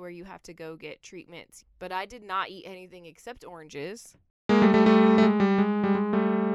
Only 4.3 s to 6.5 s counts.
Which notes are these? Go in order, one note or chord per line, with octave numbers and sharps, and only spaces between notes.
G#3 A#3
G3 A3
G3 A3
G3 A3
A3
G#3
G3
G#3
G3
G#3
G3 A3